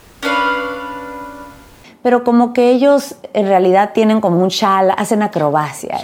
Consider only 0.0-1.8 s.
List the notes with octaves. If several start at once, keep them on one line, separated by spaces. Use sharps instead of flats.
C#4 D4 B4 F5